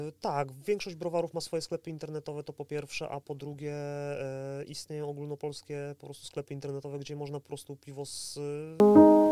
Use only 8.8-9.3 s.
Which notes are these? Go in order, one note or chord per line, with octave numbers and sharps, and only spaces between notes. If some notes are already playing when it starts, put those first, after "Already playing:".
Already playing: G#3
D#4